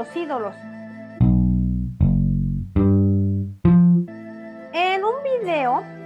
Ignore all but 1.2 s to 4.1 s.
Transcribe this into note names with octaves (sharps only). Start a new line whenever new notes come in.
B1
F#1
G2
F3